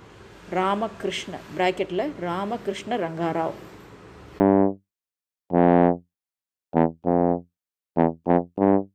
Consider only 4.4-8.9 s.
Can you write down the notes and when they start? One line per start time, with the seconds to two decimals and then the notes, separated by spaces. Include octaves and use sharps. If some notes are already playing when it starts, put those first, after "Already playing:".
Already playing: G2
5.53 F2
6.75 E2
7.05 F2
7.97 E2
8.27 F2
8.58 G2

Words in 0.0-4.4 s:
ராமகிருஷ்ண பிராக்கெட்டில் ராமகிருஷ்ண ரங்காராவ்.